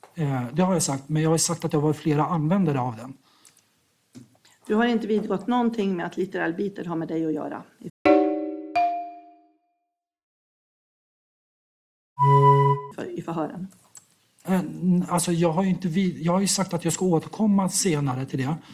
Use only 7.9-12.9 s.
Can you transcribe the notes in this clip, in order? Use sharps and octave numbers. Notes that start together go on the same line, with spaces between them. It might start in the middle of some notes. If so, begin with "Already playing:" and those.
D#4 E4 G4 C#5 D5 F#5
F5
C#3 B5